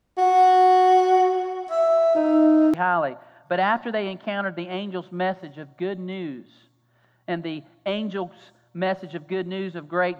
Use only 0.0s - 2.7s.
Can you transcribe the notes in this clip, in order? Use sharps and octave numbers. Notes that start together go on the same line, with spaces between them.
F#4
E5
D#4